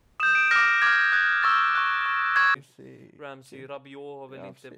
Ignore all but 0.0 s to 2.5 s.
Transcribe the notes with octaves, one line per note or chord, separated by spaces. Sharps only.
D#6 G6 E7
D7
D6 F6 A#6
D6 F6 G#6
D#6 F#6 G#6
C#6 E6 G6 A6
C#6 F#6
C#6 F6
C#6 G#6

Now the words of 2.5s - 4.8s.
Ramsey. Ramsey, Rabiot har väl Ja, inte precis.